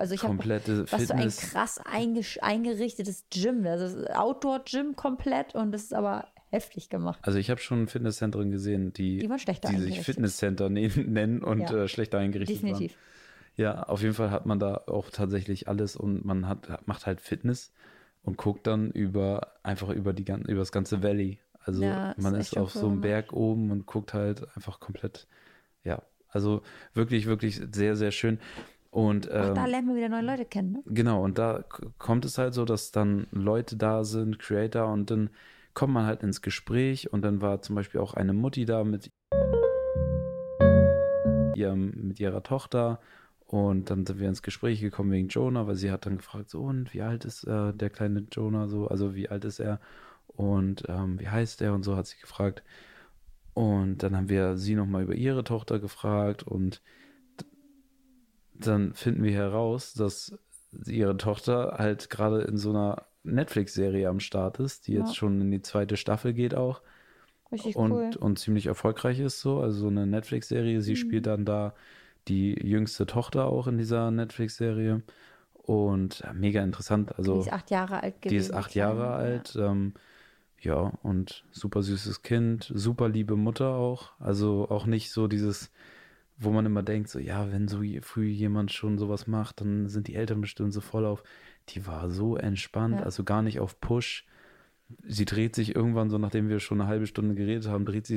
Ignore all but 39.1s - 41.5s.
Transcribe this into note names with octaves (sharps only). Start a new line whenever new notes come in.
C#2 C#3 F#3 A3 C#5
C5
A#4
C5
D#2 C#3 F3
F2 C#3 F#3 A3 C#5
D#2 C#3 A3